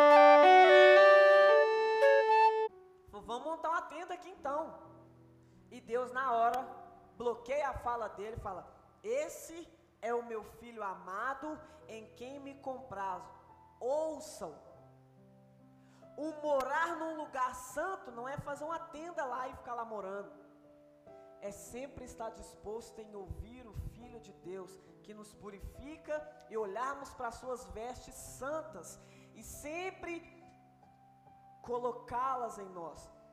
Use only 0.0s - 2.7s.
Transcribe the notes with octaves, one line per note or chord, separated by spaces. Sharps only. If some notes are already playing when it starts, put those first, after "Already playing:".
Already playing: D4
A5
G5
F#4 F#5
E5
D5
G4
A4
C#5
A5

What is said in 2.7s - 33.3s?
Falou, vamos montar uma tenda aqui então. E Deus, na hora, bloqueia a fala dele e fala: Esse é o meu filho amado em quem me comprazo ouçam. O morar num lugar santo não é fazer uma tenda lá e ficar lá morando. É sempre estar disposto em ouvir o Filho de Deus, que nos purifica e olharmos para as suas vestes santas e sempre colocá-las em nós.